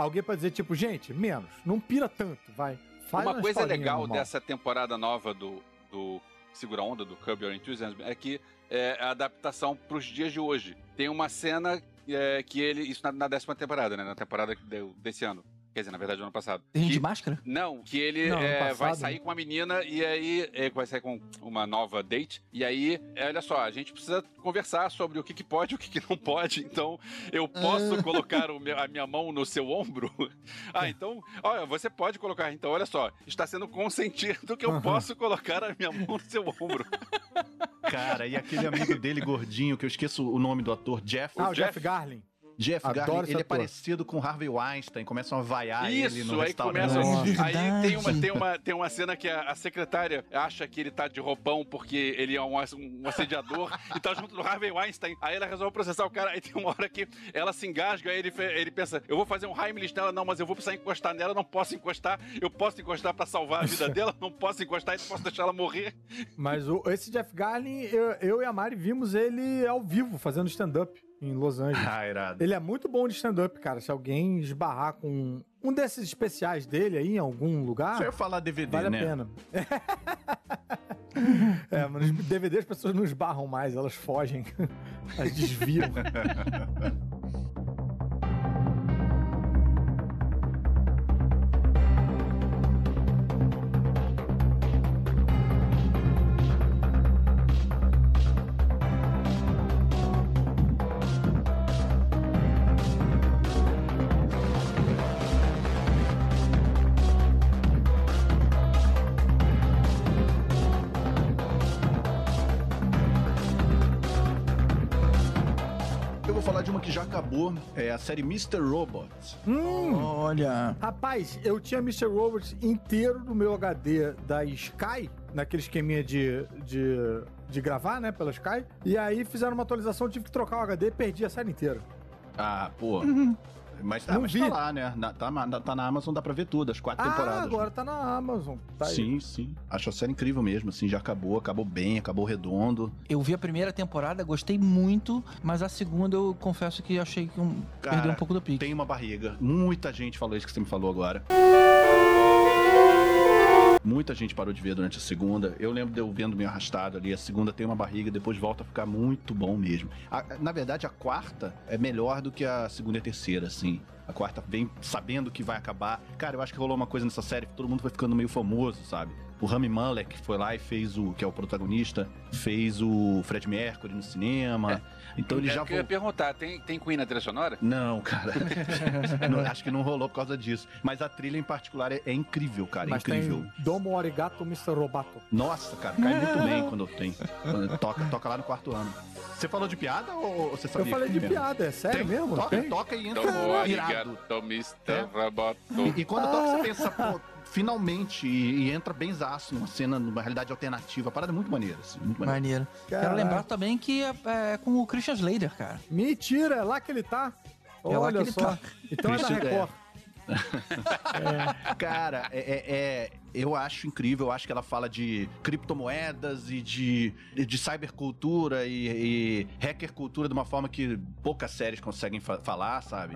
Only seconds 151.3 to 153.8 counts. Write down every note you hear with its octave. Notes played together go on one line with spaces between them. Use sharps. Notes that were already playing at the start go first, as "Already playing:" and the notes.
Already playing: F#4
D5
F4 A4
A#4
F4 B4
F#4
C5
F4
B4
A4
G4
F#4 A#4
F4